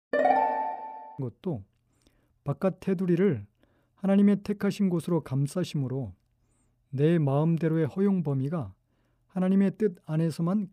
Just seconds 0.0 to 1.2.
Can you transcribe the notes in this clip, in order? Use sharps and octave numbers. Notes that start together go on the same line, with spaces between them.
D5
D#5
F#5
G5
A5